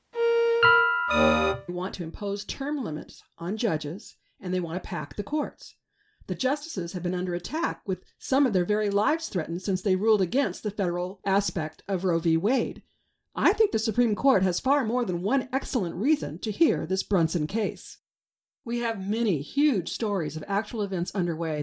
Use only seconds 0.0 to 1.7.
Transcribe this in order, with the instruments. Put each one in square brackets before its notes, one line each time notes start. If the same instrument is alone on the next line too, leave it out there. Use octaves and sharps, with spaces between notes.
[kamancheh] A#4
[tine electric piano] B5 E6 F6
[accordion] D#2 D#6 [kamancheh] D5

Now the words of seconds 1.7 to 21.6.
want to impose term limits on judges and they want to pack the courts. The justices have been under attack, with some of their very lives threatened since they ruled against the federal aspect of Roe v. Wade. I think the Supreme Court has far more than one excellent reason to hear this Brunson case. We have many huge stories of actual events underway